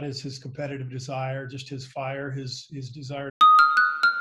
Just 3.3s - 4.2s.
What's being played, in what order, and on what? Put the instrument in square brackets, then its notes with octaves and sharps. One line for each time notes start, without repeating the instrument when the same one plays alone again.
[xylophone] D#6
F6
F#6
F6